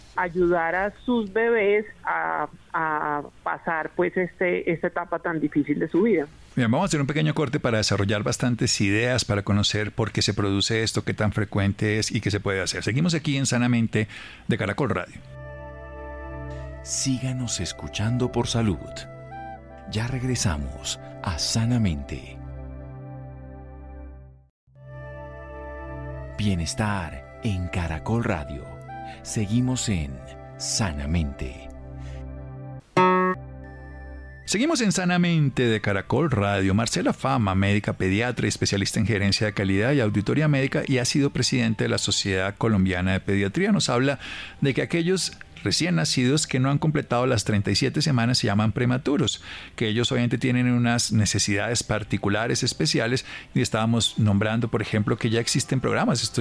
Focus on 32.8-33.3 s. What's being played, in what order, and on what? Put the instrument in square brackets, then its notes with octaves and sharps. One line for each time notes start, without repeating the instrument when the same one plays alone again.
[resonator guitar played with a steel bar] F#3